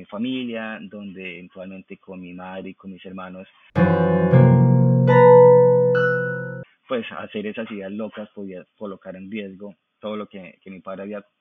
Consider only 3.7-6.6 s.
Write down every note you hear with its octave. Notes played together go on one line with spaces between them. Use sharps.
F#2 E3 F3
C3 A#3
B4 A5 A#5
E6 F#6